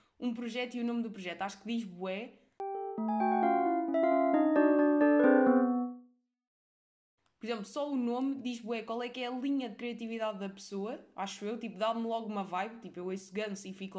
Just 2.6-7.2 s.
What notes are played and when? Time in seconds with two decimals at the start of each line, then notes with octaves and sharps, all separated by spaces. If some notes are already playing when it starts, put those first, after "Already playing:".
Already playing: G4 G5
2.75 A4
2.98 A3
3.09 G#5
3.20 F#4 G5
3.32 F#5
3.42 C#4 F4 F5
3.65 E4
3.88 C#4
3.94 E5
4.03 F4 F5
4.11 C#4
4.33 D4 D#4 D#5
4.56 D4 F#4 D5
4.79 D4 D5
5.01 D4 A4 D5
5.19 B4
5.24 C4 G#4 C5
5.46 B3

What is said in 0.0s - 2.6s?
um projeto e o nome do projeto. Acho que diz bué,